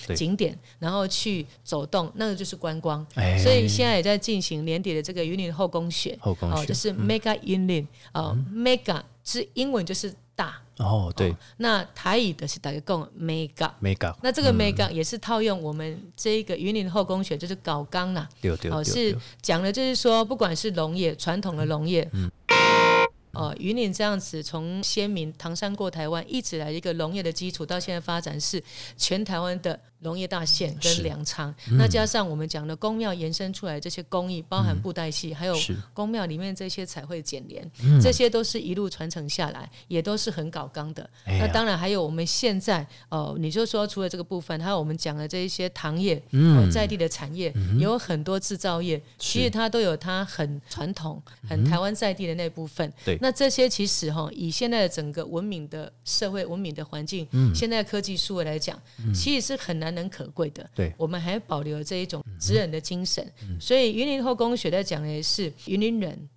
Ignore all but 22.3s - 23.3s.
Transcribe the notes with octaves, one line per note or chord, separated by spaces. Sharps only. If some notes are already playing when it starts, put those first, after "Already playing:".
A#4 C5